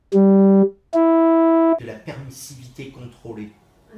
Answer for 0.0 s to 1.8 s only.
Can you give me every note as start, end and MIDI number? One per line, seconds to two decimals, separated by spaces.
0.14 0.62 55
0.94 1.72 64